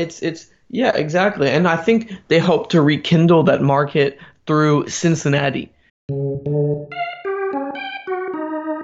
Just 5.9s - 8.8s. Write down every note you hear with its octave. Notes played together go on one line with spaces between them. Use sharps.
C#3
D3
F5
G4
C#4
G5
F#4
D#4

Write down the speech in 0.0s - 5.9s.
It's it's yeah, exactly. And I think they hope to rekindle that market through Cincinnati